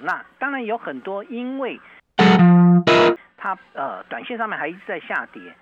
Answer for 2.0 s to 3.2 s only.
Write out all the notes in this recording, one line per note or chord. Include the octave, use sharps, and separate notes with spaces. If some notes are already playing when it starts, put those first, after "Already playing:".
F#3 G#3 A4 F#5
F3
F4 A#4 B4 D#5 E5